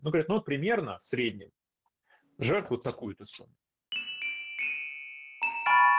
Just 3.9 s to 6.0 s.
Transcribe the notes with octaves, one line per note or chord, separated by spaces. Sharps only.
E7 F#7
D7
C#7 D#7 E7
A#5 E7
G#5 B5 C#6 F6 A6 D7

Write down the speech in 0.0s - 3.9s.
Ну, говорит, ну примерно в среднем жертвуют такую-то сумму.